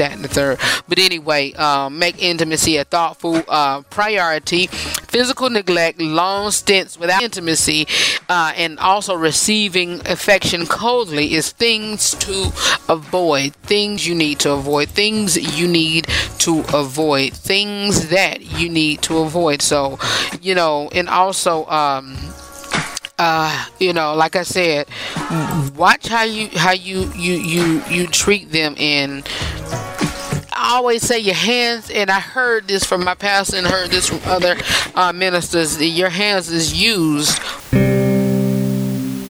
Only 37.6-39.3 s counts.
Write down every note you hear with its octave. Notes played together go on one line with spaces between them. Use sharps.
C3 G3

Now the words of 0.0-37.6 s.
that, and the third. But anyway, um, make intimacy a thoughtful uh, priority. Physical neglect, long stints without intimacy, uh, and also receiving affection coldly is things to avoid. Things you need to avoid. Things you need to avoid. Things that you need to avoid. So, you know, and also, um, uh, you know, like I said, watch how you how you you you you treat them and I always say your hands, and I heard this from my pastor and heard this from other uh, ministers. Your hands is used